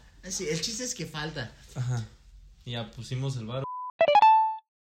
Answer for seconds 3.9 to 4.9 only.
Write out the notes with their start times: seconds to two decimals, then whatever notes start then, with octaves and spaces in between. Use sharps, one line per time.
4.01 E5
4.08 D5
4.15 G#5
4.22 A5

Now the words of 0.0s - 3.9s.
Sí, el chiste es que falta. Ajá. Ya pusimos el varo.